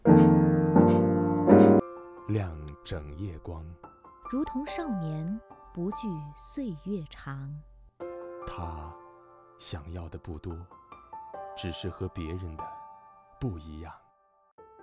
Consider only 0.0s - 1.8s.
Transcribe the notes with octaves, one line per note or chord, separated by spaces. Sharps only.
F2 D#3 A#3
G2 F3 A#3
G#2 G3 A#3 C#4 F4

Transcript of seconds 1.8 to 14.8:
亮整夜光，如同少年不惧岁月长。他。想要的不多，只是和别人的不一样。